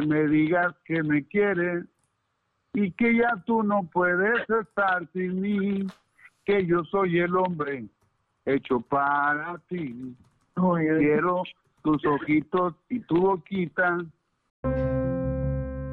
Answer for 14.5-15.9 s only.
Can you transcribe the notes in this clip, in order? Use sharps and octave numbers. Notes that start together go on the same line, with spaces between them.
C#2 C4
C3
F3
C#2
C#2
C#2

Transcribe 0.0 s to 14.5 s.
me digas que me quieres y que ya tú no puedes estar sin mí, que yo soy el hombre hecho para ti. Quiero tus ojitos y tu boquita.